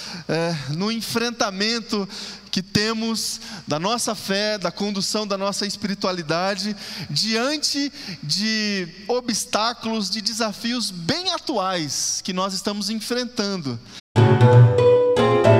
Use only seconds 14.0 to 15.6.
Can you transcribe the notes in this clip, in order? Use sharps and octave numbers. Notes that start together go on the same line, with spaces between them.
A2 C#3 F#4
B2
G2
B4
C4 F4 G#4
A2 G3 E5